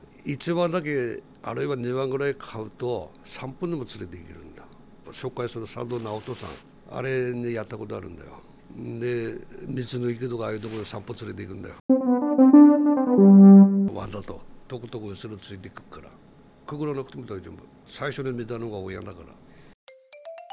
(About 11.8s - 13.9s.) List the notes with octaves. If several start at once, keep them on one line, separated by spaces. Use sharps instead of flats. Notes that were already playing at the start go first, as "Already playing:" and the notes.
C4
C4
B3
D4
C4
D4
D4
C4
B3
G3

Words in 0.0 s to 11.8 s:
1羽だけあるいは2羽ぐらい買うと3分でも連れていけるんだ。紹介する佐藤直人さん。あれにやったことあるんだよ。で道の池とかああいうところで散歩連れていくんだよ。